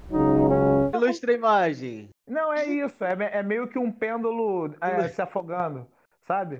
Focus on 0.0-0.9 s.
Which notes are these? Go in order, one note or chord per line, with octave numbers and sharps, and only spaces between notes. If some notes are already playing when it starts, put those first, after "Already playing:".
C#2 C#3 F#3 D#4
C#4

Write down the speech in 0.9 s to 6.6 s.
Ilustra a imagem. Não, é isso. É, é meio que um pêndulo é, se afogando, sabe?